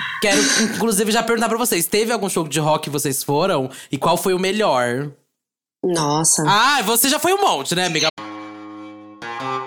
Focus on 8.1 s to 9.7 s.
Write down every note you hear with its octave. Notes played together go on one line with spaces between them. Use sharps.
G#2
A#2
C3